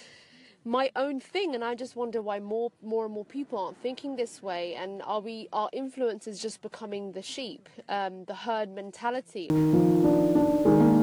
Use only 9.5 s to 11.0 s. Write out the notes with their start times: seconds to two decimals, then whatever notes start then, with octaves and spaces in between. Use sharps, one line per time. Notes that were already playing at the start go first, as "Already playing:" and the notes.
Already playing: D#3
9.73 F3
10.04 D4
10.35 D4
10.65 D#3 G#3
10.80 A#3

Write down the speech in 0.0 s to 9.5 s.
my own thing and I just wonder why more more and more people aren't thinking this way and are we are influencers just becoming the sheep um, the herd mentality